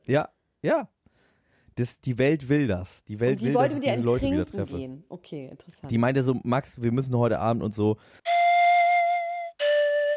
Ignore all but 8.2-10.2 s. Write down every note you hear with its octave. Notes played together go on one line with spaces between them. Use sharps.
F5
D5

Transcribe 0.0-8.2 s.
ja, ja. Das, die Welt will das. Die Welt Und die will, wollte dass ich diese Leute wieder Trinken treffe. gehen. Okay, interessant. Die meinte so, Max, wir müssen heute Abend und so.